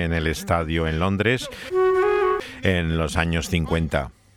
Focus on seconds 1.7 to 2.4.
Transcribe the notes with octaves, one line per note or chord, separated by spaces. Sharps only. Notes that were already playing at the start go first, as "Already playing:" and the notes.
F#4
F#4
G#4
F#4